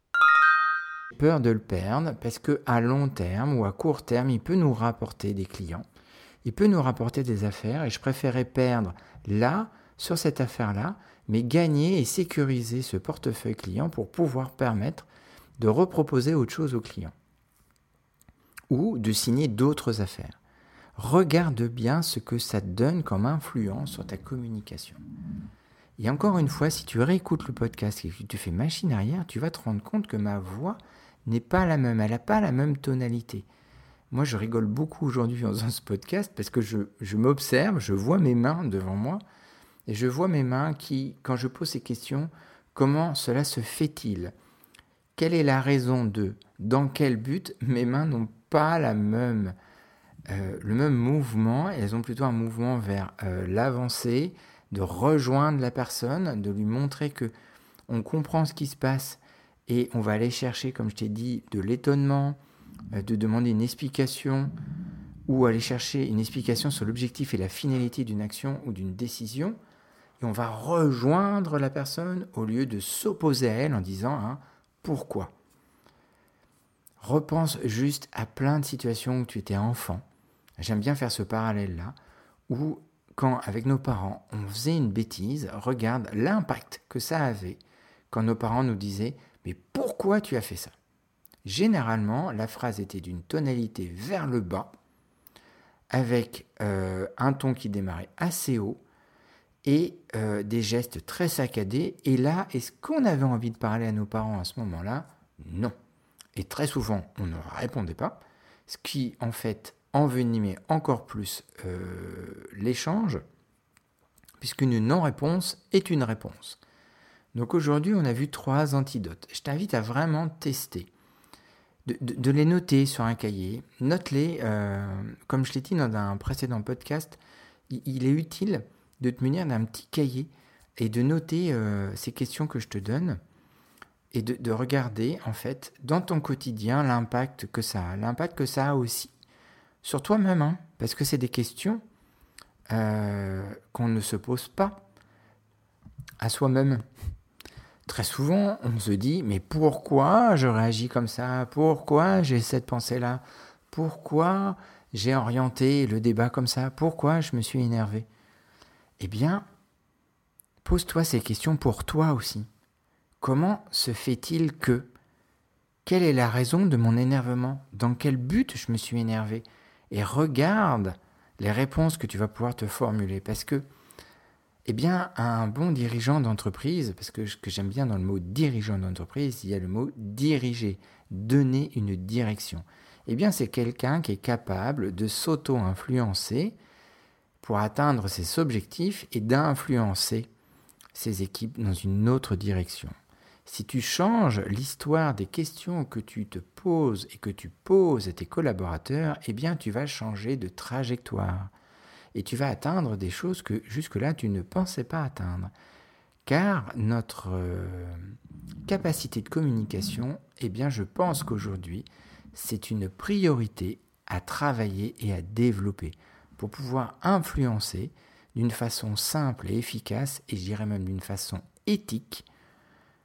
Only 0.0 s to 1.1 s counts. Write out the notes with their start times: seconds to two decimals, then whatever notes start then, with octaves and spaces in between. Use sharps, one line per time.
0.14 F6
0.21 D#6
0.28 A#6
0.35 D#6
0.42 G6